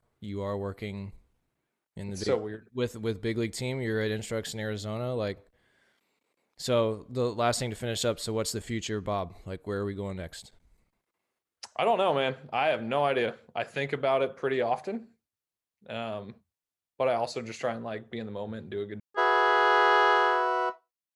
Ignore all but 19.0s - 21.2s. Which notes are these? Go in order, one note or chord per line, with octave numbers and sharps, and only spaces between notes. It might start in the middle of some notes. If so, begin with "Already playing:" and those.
F#4 G#4 B4 E5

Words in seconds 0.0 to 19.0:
You are working in the big, so weird. with with big league team. You're at Instruction in Arizona, like. So the last thing to finish up. So what's the future, Bobb? Like, where are we going next? I don't know, man. I have no idea. I think about it pretty often. Um, but I also just try and like be in the moment and do a good